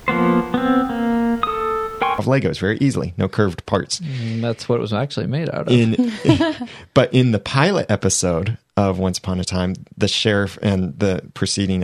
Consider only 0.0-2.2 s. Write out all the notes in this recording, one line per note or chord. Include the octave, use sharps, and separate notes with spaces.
F3 A#3 B3 C5
B3 C4
A#3
A4 D#6
A#4 G5 G#5 C6 C#6